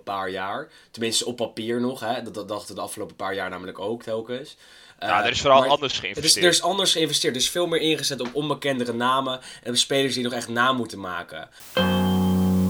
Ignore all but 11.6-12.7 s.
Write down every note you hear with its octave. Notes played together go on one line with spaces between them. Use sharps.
F#2 C5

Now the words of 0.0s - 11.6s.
paar jaar. Tenminste op papier nog, hè. Dat, dat dachten de afgelopen paar jaar namelijk ook telkens. Ja, Eh, er is vooral anders Het is, geïnvesteerd. er is anders geïnvesteerd. Er is veel meer ingezet op onbekendere namen. En op spelers die nog echt naam moeten maken.